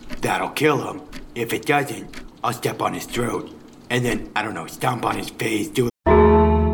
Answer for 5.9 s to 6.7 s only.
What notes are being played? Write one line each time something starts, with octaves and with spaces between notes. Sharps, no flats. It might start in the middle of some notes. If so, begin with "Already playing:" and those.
D#2 F3 A3 E4 F#4 G#4 E5 A5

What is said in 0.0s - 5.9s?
That'll kill him. If it doesn't, I'll step on his throat. And then, I don't know, stomp on his face, do a